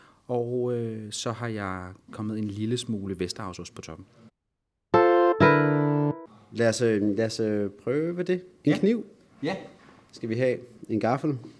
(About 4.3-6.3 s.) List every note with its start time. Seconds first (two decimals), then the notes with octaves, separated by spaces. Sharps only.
4.94 F4 A4 C5
5.40 D3 E4 A#4 B4